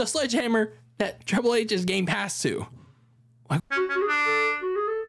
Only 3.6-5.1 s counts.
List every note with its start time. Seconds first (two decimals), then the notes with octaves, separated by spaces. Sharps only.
3.72 C#4
3.77 F#4
3.89 C#4
3.96 F#4
4.02 G#4
4.08 D4
4.26 A4
4.62 F#4
4.76 G#4
4.88 A4